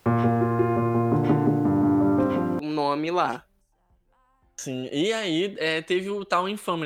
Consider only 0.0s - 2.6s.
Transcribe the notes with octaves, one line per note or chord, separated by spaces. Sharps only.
A#2
A#2
F4
F4
A#2
A#2
D3
D3
D3
G2
G2
G3
C4
F3